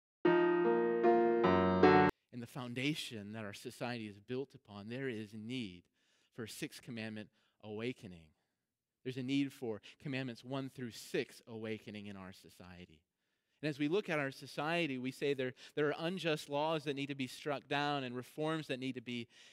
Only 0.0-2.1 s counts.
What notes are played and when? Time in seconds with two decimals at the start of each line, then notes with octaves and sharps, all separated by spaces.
0.25 F3 D#4
0.65 A#3
1.04 A#3 F4
1.44 F#2
1.83 D3 F#4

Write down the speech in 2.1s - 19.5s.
and the foundation that our society is built upon, there is need for sixth commandment awakening. There's a need for commandments one through six awakening in our society. And as we look at our society, we say there, there are unjust laws that need to be struck down and reforms that need to be